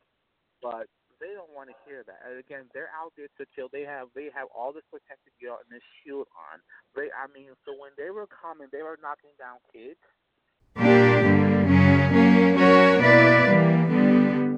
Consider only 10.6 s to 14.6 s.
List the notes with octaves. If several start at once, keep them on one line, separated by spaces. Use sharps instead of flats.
A#2 G3 A#3 D4 G4
G2 D3 G3 A#3
F#2 C#3 F#3 C#4
F#3 A#3 C#4
F#3 C#4 F#4 A#4 C#5
B2 A#3 E4 B4 D5
E3 G3 A#3
D3 G3 B3